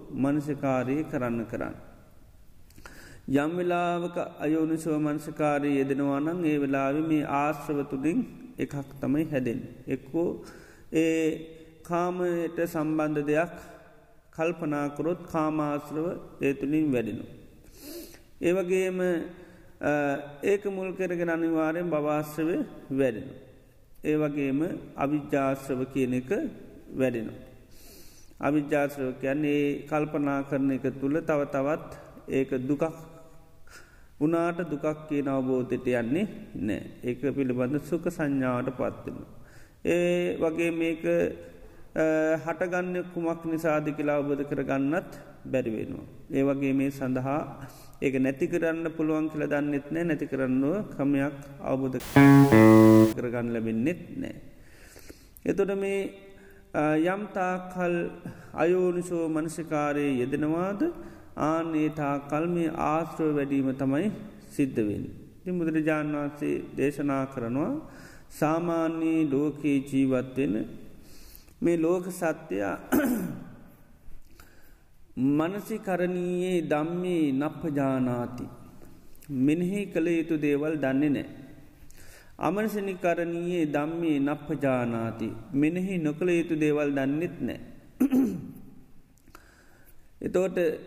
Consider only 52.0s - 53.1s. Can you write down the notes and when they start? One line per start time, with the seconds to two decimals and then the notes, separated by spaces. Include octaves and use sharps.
52.16 C#3
52.52 A2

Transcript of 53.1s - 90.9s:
කරගන්න ලැබෙන්නෙත් නෑ. එතොට මේ යම්තාකල් අයෝනිසෝ මනසිකාරයේ යෙදෙනවාද ආනේ තාකල් මේ ආශ්‍රව වැඩීම තමයි සිද්ධවෙන්. ති බුදුරජාණන් වහන්සේ දේශනා කරනවා සාමාන්‍යයේ ලෝකයේ ජීවත්වෙන මේ ලෝක සත්‍යයා මනසිකරණයේ දම්මේ නප්පජානාති මෙනෙහි කළ යුතු දේවල් දන්නේ නෑ. අමනසනිකරණයේ දම්මේ නප්පජානාති මෙනෙහි නොකළ යුතු දේවල් දන්නෙත් නෑ. එතෝට